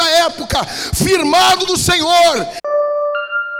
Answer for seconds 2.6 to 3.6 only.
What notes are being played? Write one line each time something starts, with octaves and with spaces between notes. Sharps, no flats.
D5
F6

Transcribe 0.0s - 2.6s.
época, firmado do Senhor,